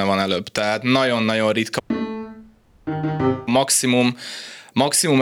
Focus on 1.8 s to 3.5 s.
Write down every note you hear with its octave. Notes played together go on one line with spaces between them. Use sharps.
A3
D#3
D#3
C3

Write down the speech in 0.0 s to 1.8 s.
van előbb, tehát nagyon-nagyon ritka,